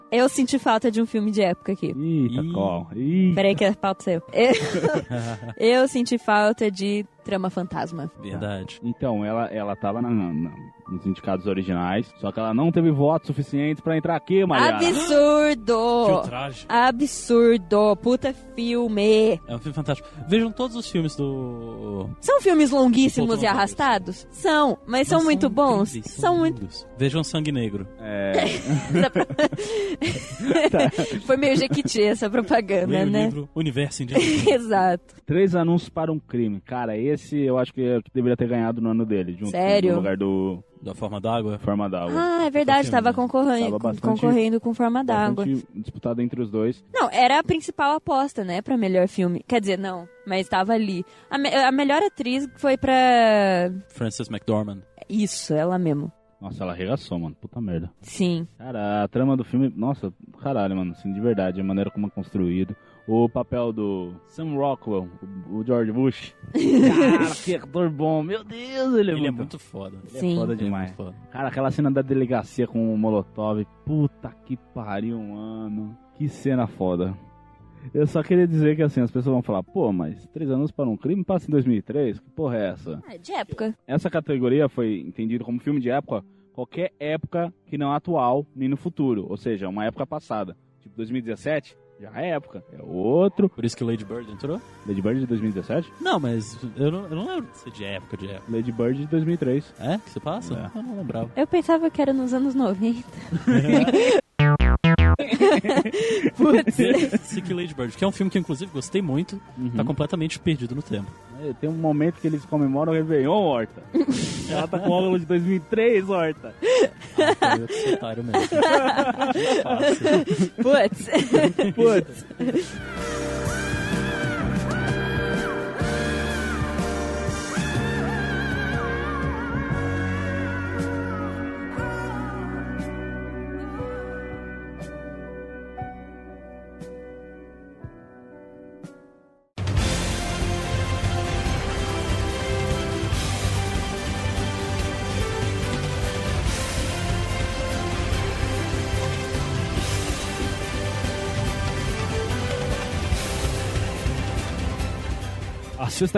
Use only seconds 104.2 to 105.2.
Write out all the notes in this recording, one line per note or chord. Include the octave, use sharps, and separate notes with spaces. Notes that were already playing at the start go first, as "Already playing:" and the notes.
D3
B1
E3
E2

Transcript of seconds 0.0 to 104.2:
Eu senti falta de um filme de época aqui. Eita, qual? Ih. Peraí que a pauta saiu. Eu, eu senti falta de Trama Fantasma. Verdade. Então, ela, ela tava na, na- nos indicados originais, só que ela não teve votos suficientes pra entrar aqui, Mariana. Absurdo! Filtragem. Absurdo! Puta filme! É um filme fantástico. Vejam todos os filmes do. São filmes longuíssimos e arrastados? São, mas são Mas muito bons. incríveis, São muito. lindos. Vejam Sangue Negro. É. Foi meio jequiti essa propaganda, Leia o né? livro Universo Indígena. Exato. Três anúncios para um crime. Cara, esse eu acho que, é que deveria ter ganhado no ano dele. Junto Sério? No lugar do Da Forma d'Água. Forma d'Água. Ah, é verdade, filme, tava né? concorrendo, Tava bastante- concorrendo com Forma d'Água. Disputado entre os dois. Não, era a principal aposta, né, pra melhor filme. Quer dizer, não, mas tava ali. A, me- a melhor atriz foi pra. Frances McDormand. Isso, ela mesmo. Nossa, ela arregaçou, mano. Puta merda. Sim. Cara, a trama do filme, nossa, caralho, mano, assim, de verdade, a maneira como é construído. O papel do Sam Rockwell, o, George Bush. Cara, que ator bom, meu Deus, ele é, Ele muito, é muito foda. ele Sim. é foda Ele é demais. muito foda. Cara, aquela cena da delegacia com o Molotov, puta que pariu, mano. Que cena foda. Eu só queria dizer que assim, as pessoas vão falar, pô, mas três anos para um crime passa em 2003? Que porra é essa? É, de época. Essa categoria foi entendida como filme de época, qualquer época que não é atual nem no futuro, ou seja, uma época passada. Tipo 2017, já é época, é outro. Por isso que Lady Bird entrou? Lady Bird de 2017? Não, mas eu não, eu não lembro de ser de época, de época. Lady Bird de 2003. É? Que você passa? É. Eu não lembrava. Eu pensava que era nos anos 90.